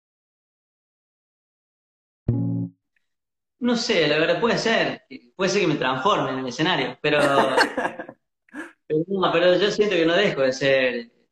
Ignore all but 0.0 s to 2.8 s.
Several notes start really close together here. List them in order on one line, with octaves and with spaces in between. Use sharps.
A#2 C#4 F3